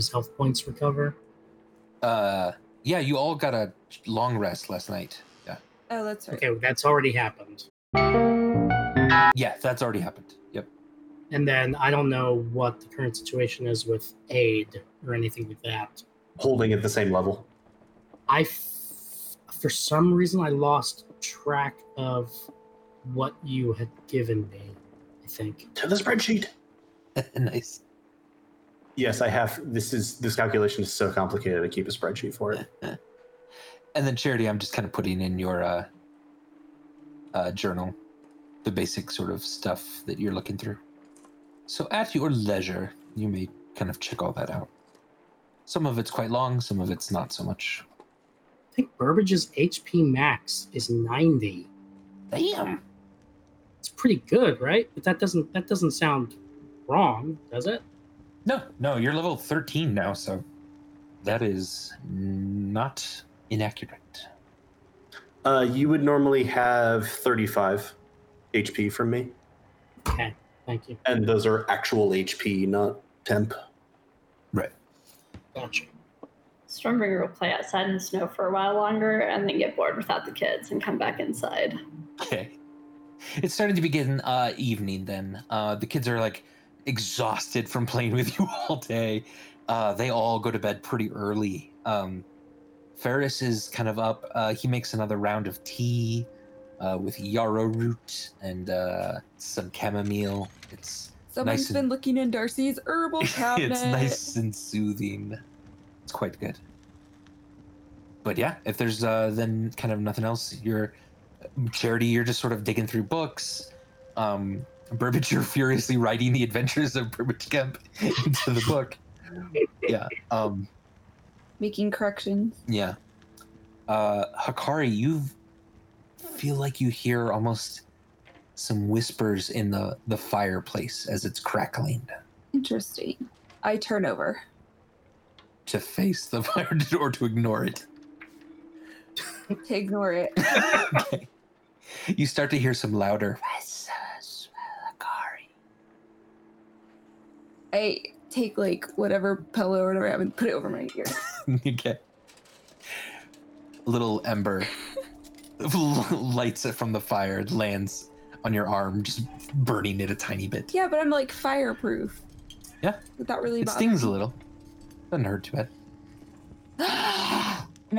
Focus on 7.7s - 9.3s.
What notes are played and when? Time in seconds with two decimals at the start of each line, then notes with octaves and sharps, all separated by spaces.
7.94 C#2 G4 E5 C#7
8.14 A#3
8.54 A#1
8.70 F#5
8.96 G1 C3 A6
9.10 G#5 B5 E6 F#6 G#6 A#6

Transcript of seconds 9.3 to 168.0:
Yeah, that's already happened. Yep. And then I don't know what the current situation is with aid or anything like that. Holding at the same level. I, f- for some reason, I lost track of what you had given me. I think. To the spreadsheet. nice. Yes, I have. This is this calculation is so complicated. I keep a spreadsheet for it. And then charity, I'm just kind of putting in your uh, uh, journal, the basic sort of stuff that you're looking through. So at your leisure, you may kind of check all that out. Some of it's quite long, some of it's not so much. I think Burbage's HP max is ninety. Damn. It's pretty good, right? But that doesn't that doesn't sound wrong, does it? No, no, you're level 13 now, so that is not inaccurate. Uh, you would normally have 35 HP from me, Okay, thank you. and those are actual HP, not temp. Right. Gotcha. Stormbringer will play outside in the snow for a while longer and then get bored without the kids and come back inside. Okay. It's starting to begin uh, evening then. Uh, the kids are like exhausted from playing with you all day. Uh, they all go to bed pretty early. Um, Ferris is kind of up. Uh, he makes another round of tea uh, with yarrow root and uh, some chamomile. It's Someone's Nice and- been looking in Darcy's herbal cabinet. it's nice and soothing. It's quite good. But yeah, if there's uh, then kind of nothing else, you're charity. You're just sort of digging through books. Um, Burbage, you're furiously writing the adventures of Burbage Kemp into the book. Yeah. Um, Making corrections. yeah. Uh, Hikari, you feel like you hear almost some whispers in the the fireplace as it's crackling. Interesting. I turn over. To face the fire or to ignore it. To ignore it. okay. You start to hear some louder. I take like whatever pillow or whatever I have and put it over my ear. okay. Little ember lights it from the fire, lands on your arm, just burning it a tiny bit. yeah, but I'm like fireproof. Yeah. That really It stings a little. Doesn't hurt too bad. and